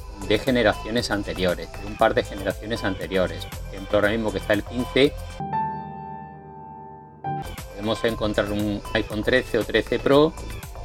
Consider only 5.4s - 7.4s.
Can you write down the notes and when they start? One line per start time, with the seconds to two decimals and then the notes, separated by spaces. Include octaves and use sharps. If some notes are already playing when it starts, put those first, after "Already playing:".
Already playing: D#2 D3 G3 G5
5.53 A5
7.24 D3 F#3 G5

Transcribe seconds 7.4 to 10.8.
Podemos encontrar un iPhone 13 o 13 Pro